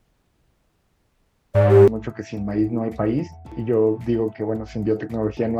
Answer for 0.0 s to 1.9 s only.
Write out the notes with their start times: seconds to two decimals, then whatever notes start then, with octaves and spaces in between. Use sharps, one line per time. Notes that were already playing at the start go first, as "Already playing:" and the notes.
1.55 G#2 D5
1.69 G4